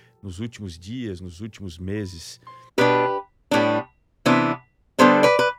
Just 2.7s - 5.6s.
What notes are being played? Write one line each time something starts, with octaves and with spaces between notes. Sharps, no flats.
B2 B3 D4 G4 B4
A2 G3 B3 D4
C3 E3 B3 D4
D3 G3 B3 D4 A4 C5
B4 D5
B4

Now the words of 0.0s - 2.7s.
nos últimos dias, nos últimos meses,